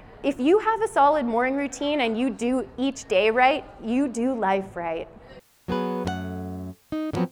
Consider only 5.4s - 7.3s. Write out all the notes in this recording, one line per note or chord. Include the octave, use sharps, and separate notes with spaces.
F#3 B3 G#4 B4
F#2 A3 A#4 F#5
D#4
D3 F3 F#3 B3 C4